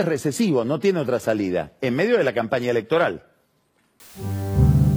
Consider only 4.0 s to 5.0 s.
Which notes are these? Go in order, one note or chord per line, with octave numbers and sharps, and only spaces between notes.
G2 G3
D2 C3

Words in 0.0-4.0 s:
es recesivo, no tiene otra salida, en medio de la campaña electoral.